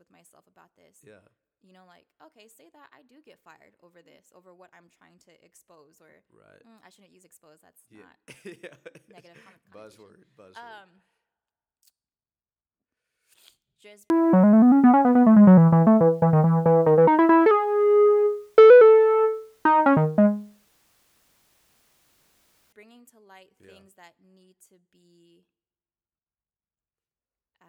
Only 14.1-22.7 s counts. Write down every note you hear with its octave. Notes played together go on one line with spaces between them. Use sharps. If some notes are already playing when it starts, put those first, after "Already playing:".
Already playing: E4
F#3
G#3
A3
B3
C#4
B3
C#4
B3
B3
A3
G#3
F#3
E3
E3
A3
E3
E3
D#3
E3
E3
D#3
E3
D#4
E4
E4
A4
G#4
A4
B4
A4
D#4
C#4
D#3
G#3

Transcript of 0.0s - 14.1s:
with myself about this. yeah. You know, like okay, say that I do get fired over this, over what I'm trying to expose, or Right. mm, I shouldn't use expose. That's Yeah. not yeah. negative Buzzword. Buzzword. Um, just